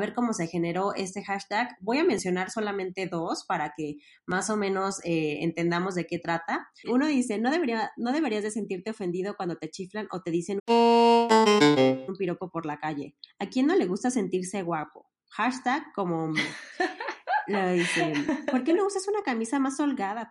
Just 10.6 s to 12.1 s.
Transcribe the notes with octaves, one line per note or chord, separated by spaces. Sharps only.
A#3
A3
G#3
D3
C3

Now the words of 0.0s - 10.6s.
ver cómo se generó este hashtag. Voy a mencionar solamente dos para que más o menos eh, entendamos de qué trata. Uno dice, no, debería, no deberías de sentirte ofendido cuando te chiflan o te dicen